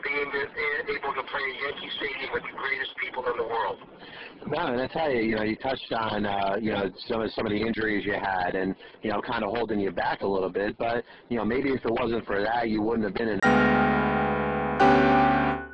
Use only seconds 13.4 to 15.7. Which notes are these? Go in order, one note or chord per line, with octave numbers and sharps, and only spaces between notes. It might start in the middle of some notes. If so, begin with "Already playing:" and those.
D2 G#3 B3 G5 F6 A#6
D2 B3 C#4 G4 G5 F#6